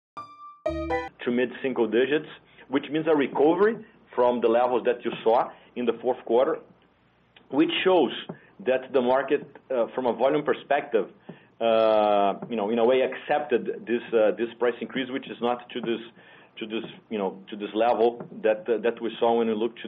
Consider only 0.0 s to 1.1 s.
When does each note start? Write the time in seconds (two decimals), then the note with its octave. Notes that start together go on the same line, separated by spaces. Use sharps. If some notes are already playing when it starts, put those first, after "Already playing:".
0.17 D6
0.66 D2 E4 D#5 D7
0.90 B4 G5 A6 B6